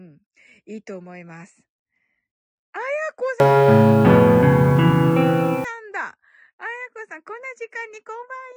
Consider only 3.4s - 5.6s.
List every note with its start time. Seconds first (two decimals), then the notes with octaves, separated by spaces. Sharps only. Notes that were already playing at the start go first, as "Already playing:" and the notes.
Already playing: C#3 C#4
3.68 A2
4.05 F2 B2 B3
4.43 C#3
4.79 E3
5.16 C4